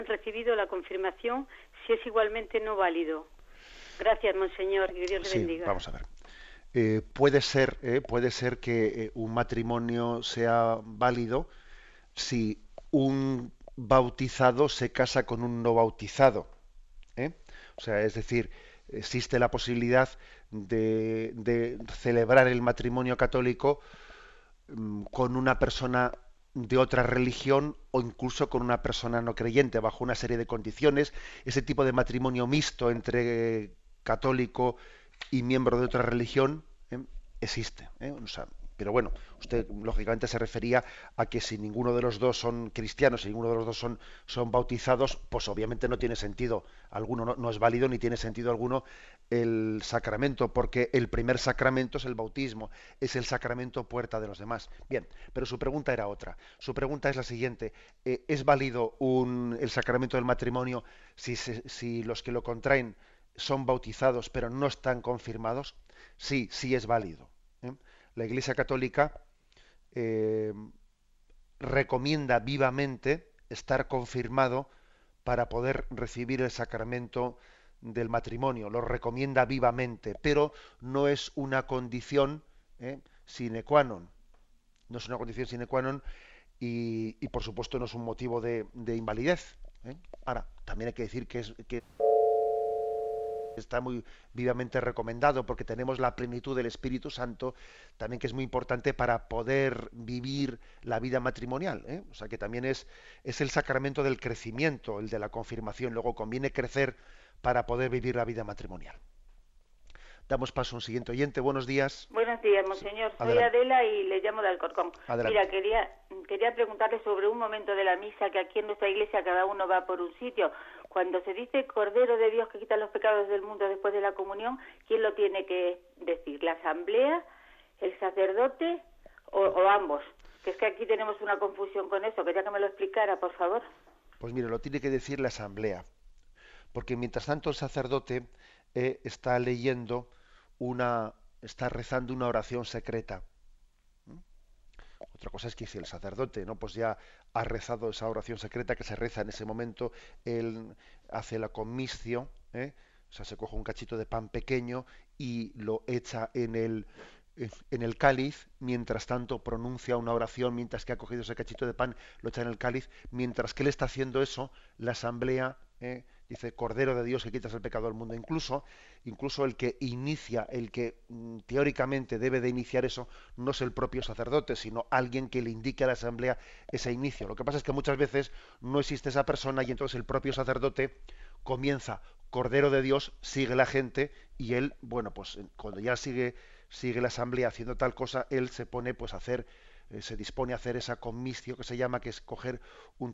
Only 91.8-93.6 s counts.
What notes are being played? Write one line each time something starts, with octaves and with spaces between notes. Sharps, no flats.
A4 A#4 C#5 D5 F5